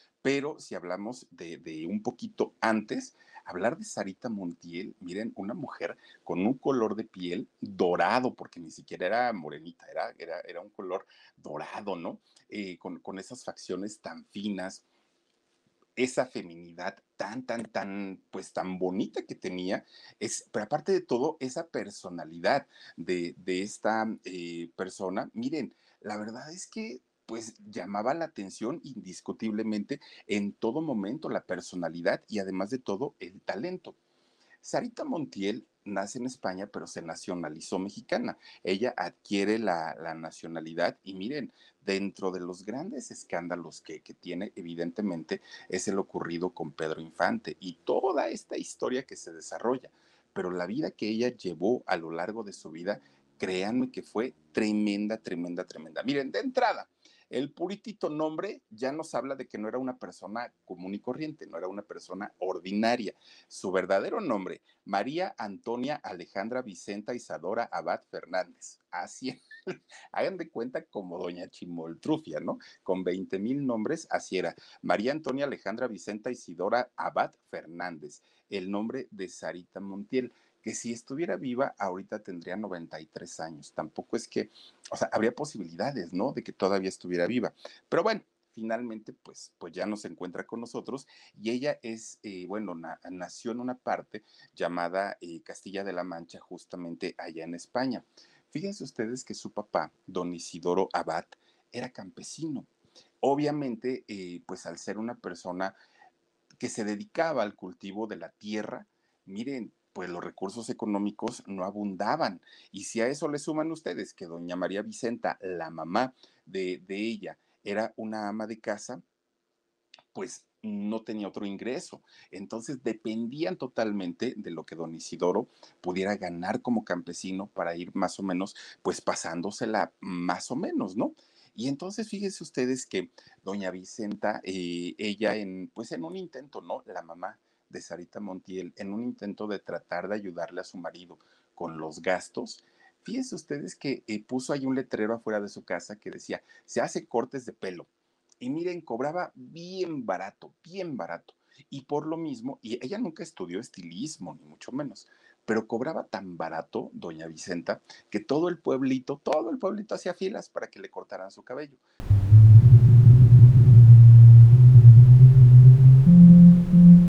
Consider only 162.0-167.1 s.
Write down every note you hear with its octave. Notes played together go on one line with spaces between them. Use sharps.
G2
A2
A#2
B2
A#2
B2
A#2
B2
A#2
B2
A#2
B2
A#2
B2
A#2
B2
A#2
B2
A#2
B2
C3
B2
C3
C3
F3
F3
F3